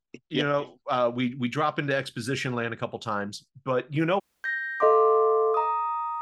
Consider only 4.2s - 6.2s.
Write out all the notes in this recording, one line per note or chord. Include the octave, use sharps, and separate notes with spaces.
G6 A#6
A4 D#5 F5 C6 D6
A#5 D#6